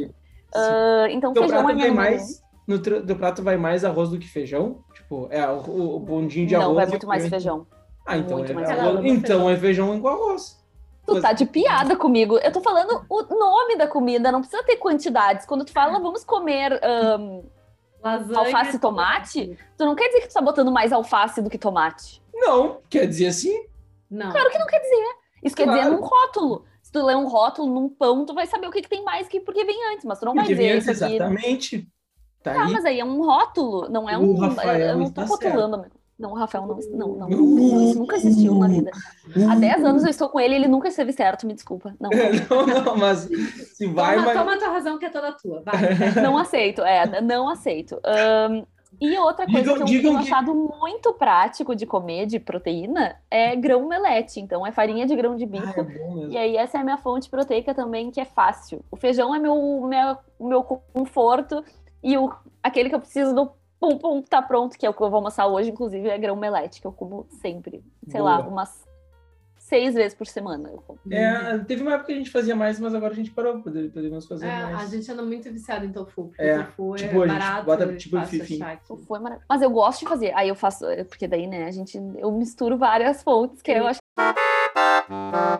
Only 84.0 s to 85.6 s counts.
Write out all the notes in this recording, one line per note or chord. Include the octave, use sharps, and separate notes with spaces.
A3 E4 F#4 A#4
G#4 A4 B4 C#5
D#4 G4 C5 F5 A5 E6
G2
F3 G3